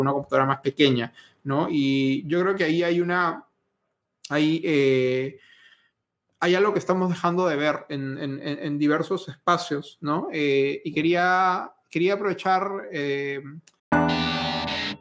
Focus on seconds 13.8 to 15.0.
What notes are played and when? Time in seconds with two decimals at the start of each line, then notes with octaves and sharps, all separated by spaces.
13.92 E2 D4 F#6
14.09 D#2 G4
14.68 D3 G#3